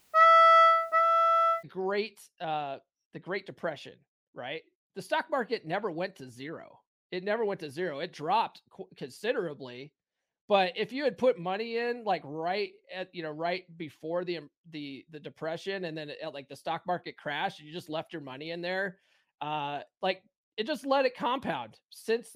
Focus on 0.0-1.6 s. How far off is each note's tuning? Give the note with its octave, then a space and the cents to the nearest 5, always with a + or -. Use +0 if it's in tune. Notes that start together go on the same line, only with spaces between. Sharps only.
E5 +0
E5 +10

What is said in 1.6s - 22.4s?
great uh, the Great Depression, right? The stock market never went to zero. It never went to zero. It dropped considerably but if you had put money in like right at you know right before the the the depression and then it, like the stock market crashed, and you just left your money in there, uh, like it just let it compound since